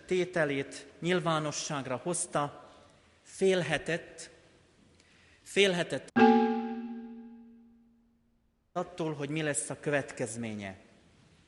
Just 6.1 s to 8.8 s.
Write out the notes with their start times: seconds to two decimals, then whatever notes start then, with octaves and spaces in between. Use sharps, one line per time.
6.16 A#3 B3 F#4 A4 G5 G#5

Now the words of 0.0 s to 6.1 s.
tételét nyilvánosságra hozta, félhetett, félhetett